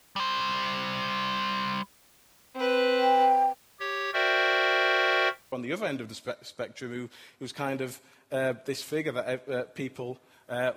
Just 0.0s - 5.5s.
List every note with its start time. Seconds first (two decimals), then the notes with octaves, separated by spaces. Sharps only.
0.16 G3 C5
2.55 C4 B4
3.00 G5
3.80 G4 C#5
4.14 F#4 A#4 C5 D5 E5 G5